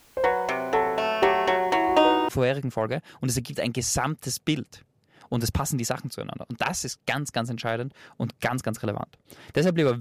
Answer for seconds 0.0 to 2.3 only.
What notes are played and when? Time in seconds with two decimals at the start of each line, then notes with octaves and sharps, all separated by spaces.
0.17 C5
0.24 F#3 B4
0.49 C3
0.73 F#3 A4
0.98 A3
1.22 F#3 G4
1.47 F#3 F#4
1.72 F#3 E4
1.89 F#4
1.96 D#4
2.05 B4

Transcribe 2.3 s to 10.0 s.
vorherigen Folge und es ergibt ein gesamtes Bild. Und es passen die Sachen zueinander. Und das ist ganz, ganz entscheidend und ganz, ganz relevant. Deshalb lieber